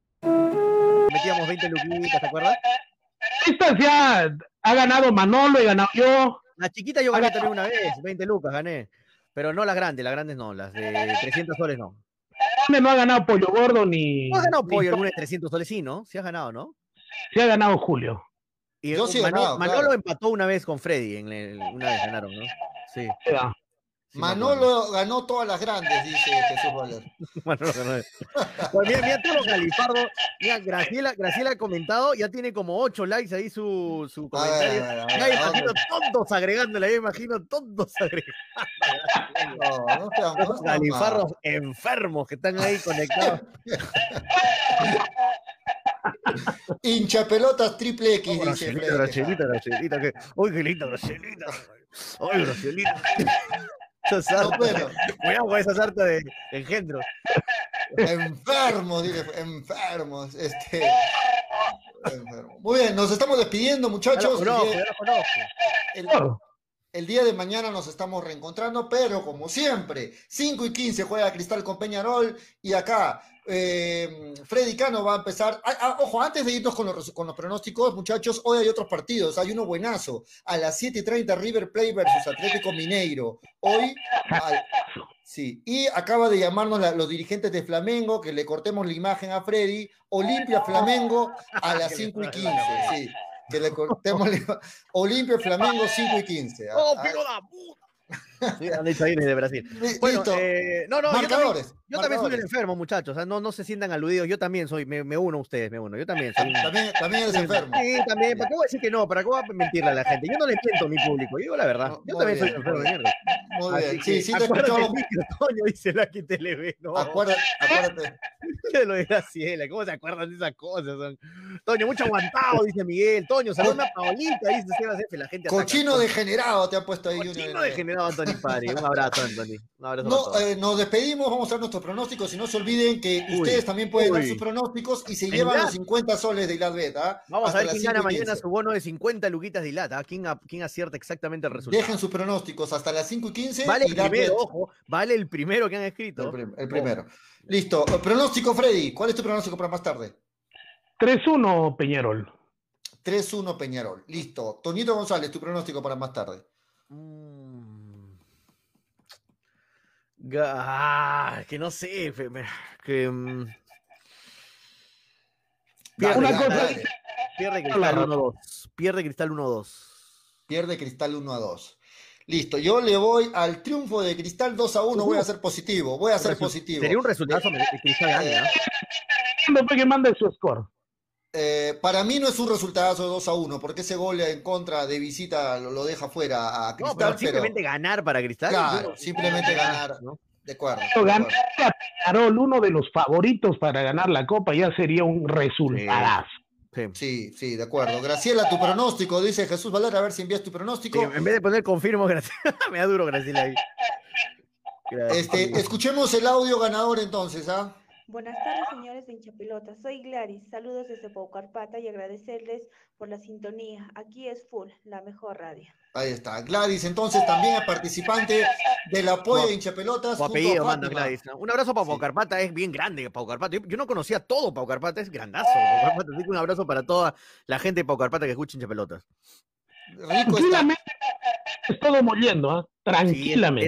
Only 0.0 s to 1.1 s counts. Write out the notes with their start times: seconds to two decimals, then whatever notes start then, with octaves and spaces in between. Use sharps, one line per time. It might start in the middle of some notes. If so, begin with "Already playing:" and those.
0.25 E4
0.58 G#4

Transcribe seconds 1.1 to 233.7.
metíamos 20 luquitas, ¿te acuerdas? Estas ya ha ganado Manolo, he ganado yo. Las chiquitas yo gané también una vez, 20 lucas gané. Pero no las grandes, las grandes no, las de 300 soles no. ¿Dónde no ha ganado Pollo Gordo ni. ¿No has ganado pollo alguna de 300 soles? Sí, ¿no? Sí has ganado, ¿no? Sí ha ganado Julio. Y Yo sí he Mano- ganado, Manolo claro. empató una vez con Freddy, en el- una vez ganaron, ¿no? Sí. Manolo ganó todas las grandes, dice Jesús Valer. Manolo ganó. Pues mira, mira todos los califardos. Mira, Graciela, Graciela ha comentado, ya tiene como 8 likes ahí su, su comentario. a ver, a Ya ver, imagino tontos agregándole, ya imagino tontos agregando. No, no sean- no Los sean califardos enfermos que están ahí conectados. Hincha pelotas triple X, dice Gracielita. Gracielita, Gracielita, que. ¡Uy, qué linda, Gracielita! ¡Ay, Gracielita! Esa sarta, bueno. Cuidado con esa sarta de engendros. Enfermos, dile, enfermos. Este. enfermos. Muy bien, nos estamos despidiendo, muchachos. Ya lo conozco, El día- ya lo conozco. el- el día de mañana nos estamos reencontrando, pero como siempre, 5 y 15 juega Cristal con Peñarol y acá eh, Freddy Cano va a empezar. Ah, ah, ojo, antes de irnos con los, con los pronósticos, muchachos, hoy hay otros partidos. Hay uno buenazo. A las 7 y 30 River Plate versus Atlético Mineiro. Hoy. al- Sí, y acaba de llamarnos la- los dirigentes de Flamengo, que le cortemos la imagen a Freddy, Olimpia Flamengo a las 5 y 15, sí, que le cortemos la Olimpia Flamengo 5 y 15. ¡Oh, Ah, pico da puta! Sí, han dicho de Brasil. Bueno, eh, no, no, yo también, Marcadores, yo también soy marcadores. enfermo, muchachos. o sea, no, no se sientan aludidos. Yo también soy, me, me uno a ustedes, me uno. Yo también soy. También, también eres enfermo. Sí, también. ¿Para qué voy a decir que no? ¿Para qué voy a mentirle a la gente? Yo no le miento a mi público, yo digo la verdad. yo muy también soy bien, un enfermo muy de mierda. Muy Así bien, que, sí, sí te escuchamos. Toño, dice Lucky TV. No, Acuérdate, acuérdate. de lo de Graciela. ¿Cómo se acuerdan de esas cosas? son? Toño, mucho aguantado, dice Miguel. Toño, saludame a Paolita, dice Sebas F. La gente ataca. Cochino degenerado te ha puesto ahí. Cochino uno. degenerado, Anthony Un abrazo, Anthony. Un abrazo No, eh, nos despedimos, vamos a dar nuestros pronósticos y no se olviden que Uy, ustedes también pueden dar uy. sus pronósticos y se llevan la- los 50 soles de Iladbet. ¿ah? Vamos Hasta a ver quién gana 5 y mañana 15. su bono de 50 luquitas de Ilata. ¿Quién, a- quién acierta exactamente el resultado? Dejen sus pronósticos hasta las 5 y 15. Vale el primero, ojo. Vale el primero que han escrito. El, prim- el primero. Listo. Eh, Pronóstico, Freddy. ¿Cuál es tu pronóstico para más tarde? 3-1 Peñarol. 3-1 Peñarol. Listo. Toñito González, tu pronóstico para más tarde. Ga- Ah, que no sé. Que, mm, Cristal, dale. pierde Cristal 1-2. Pierde Cristal 1-2. Pierde Cristal 1 a 2. Listo, yo le voy al triunfo de Cristal 2 a 1. Voy a ser positivo. Voy a ser Resu- positivo. Sería un resultado que Cristal ¿ah? Después que mande su score. Eh, para mí no es un resultado de 2 a 1, porque ese gol en contra de visita lo, lo deja fuera a No, Cristal. pero, simplemente ganar para Cristal. Claro, simplemente ganar. ¿no? De acuerdo. Pero ganar a Peñarol, uno de los favoritos para ganar la Copa, ya sería un resultado. Sí, sí, de acuerdo. Graciela, tu pronóstico, dice Jesús Valera, a ver si envías tu pronóstico. Sí, en vez de poner confirmo, Graciela, me da duro Graciela ahí. Este, escuchemos el audio ganador entonces, ¿ah? Buenas tardes, señores de Hinchapelota. Soy Gladys. Saludos desde Paucarpata y agradecerles por la sintonía. Aquí es Full, la mejor radio. Ahí está. Gladys, entonces también es participante del apoyo de hinchapelotas. Su apellido a manda. Gladys. ¿no? Un abrazo para Pau Carpata, es bien grande Pau Carpata. Yo, yo no conocía todo Pau Carpata, es grandazo Pau Carpata. Así que un abrazo para toda la gente de Pau Carpata que escucha hinchapelotas. Tranquilamente, es todo moliendo, ¿ah? Tranquilamente.